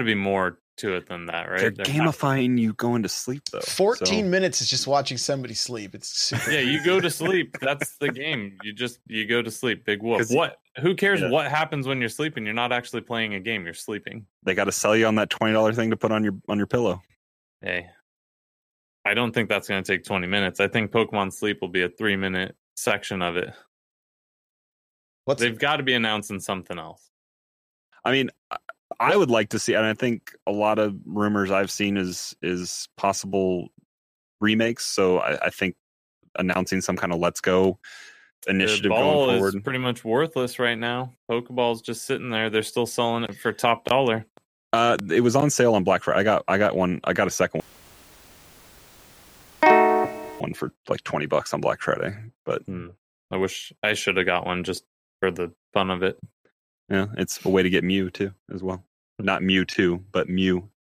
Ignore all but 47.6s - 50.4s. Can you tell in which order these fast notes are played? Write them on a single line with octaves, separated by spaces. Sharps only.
D#4 F#4 A3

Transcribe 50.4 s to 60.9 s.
one for like twenty bucks on Black Friday. But Hmm. I wish I should have got one just for the fun of it. yeah, it's a way to get Mew too as well. Not Mew two, but Mew.